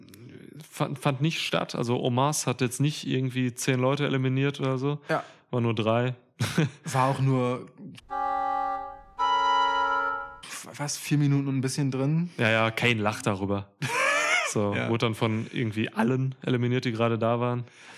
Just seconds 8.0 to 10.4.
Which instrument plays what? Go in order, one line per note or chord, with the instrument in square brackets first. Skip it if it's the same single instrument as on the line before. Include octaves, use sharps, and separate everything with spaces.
[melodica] C#4 G4
[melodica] C#4 A4 A#4 [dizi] B5